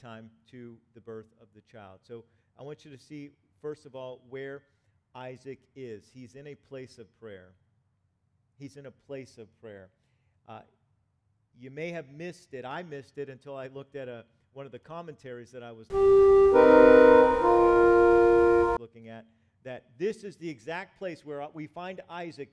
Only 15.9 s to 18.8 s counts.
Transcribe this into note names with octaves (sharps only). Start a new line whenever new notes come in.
G4
C4 D#4 A#4 B4
F4 A#4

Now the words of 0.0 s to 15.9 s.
time to the birth of the child. So I want you to see, first of all, where Isaac is. He's in a place of prayer. He's in a place of prayer. Uh, you may have missed it. I missed it until I looked at a, one of the commentaries that I was